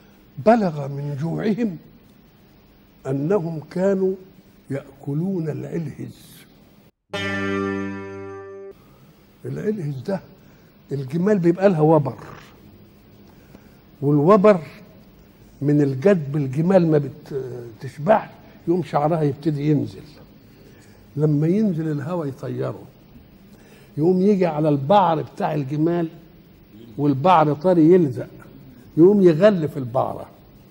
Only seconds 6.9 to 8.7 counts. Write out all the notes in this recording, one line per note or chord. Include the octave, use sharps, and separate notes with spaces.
G2 G3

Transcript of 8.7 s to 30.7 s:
العلهز ده الجمال بيبقى لها وبر. والوبر من الجدب الجمال ما بتشبعش يقوم شعرها يبتدي ينزل. لما ينزل الهواء يطيره. يقوم يجي على البعر بتاع الجمال والبعر طري يلزق. يقوم يغلف البعرة.